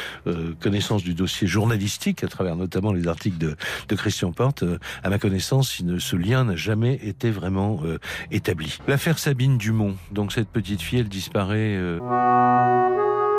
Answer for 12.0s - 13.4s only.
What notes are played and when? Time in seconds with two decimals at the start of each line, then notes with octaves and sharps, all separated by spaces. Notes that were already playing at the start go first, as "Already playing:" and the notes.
Already playing: B2
12.09 F#4
12.97 G#4